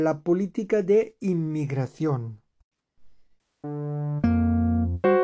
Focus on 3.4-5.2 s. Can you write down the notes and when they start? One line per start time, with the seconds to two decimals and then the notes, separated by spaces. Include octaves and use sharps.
3.64 D3
4.24 F2 A#3
5.04 G3 F#4 C5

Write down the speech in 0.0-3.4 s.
la política de inmigración.